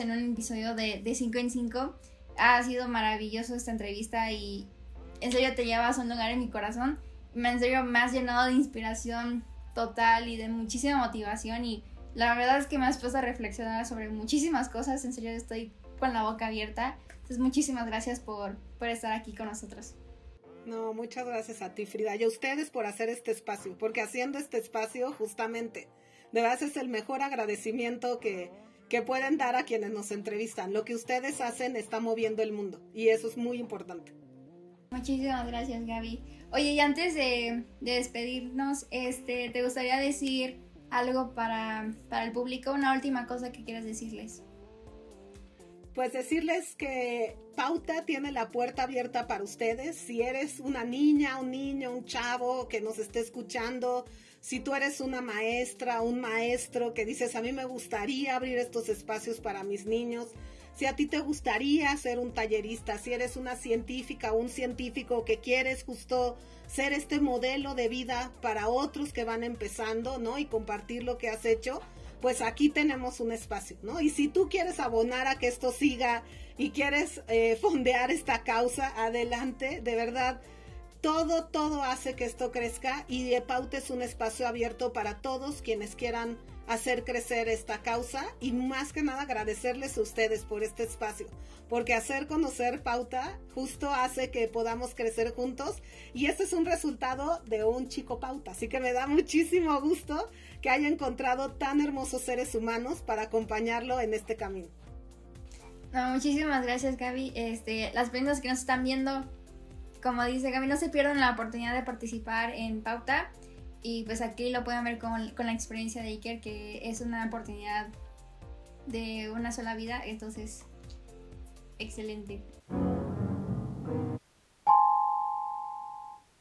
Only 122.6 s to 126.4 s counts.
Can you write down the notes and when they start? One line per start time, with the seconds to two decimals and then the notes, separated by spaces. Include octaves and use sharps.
122.71 F#1 D2 C#3 F3 F#3 B3
123.12 F#2 A#2 D3 G3 G#3
123.43 F#1 B1 A2
123.83 G2 B2 D#3 B3 C4
124.67 G#5 A5 C6